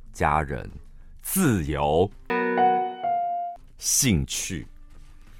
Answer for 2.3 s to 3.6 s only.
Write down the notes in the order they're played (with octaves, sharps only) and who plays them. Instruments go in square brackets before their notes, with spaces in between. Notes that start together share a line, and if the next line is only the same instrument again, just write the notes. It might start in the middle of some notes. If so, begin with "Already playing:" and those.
Already playing: [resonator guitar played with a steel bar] F#3 B3 F#4 A#4
[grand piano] F#5
F5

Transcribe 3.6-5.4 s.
兴趣。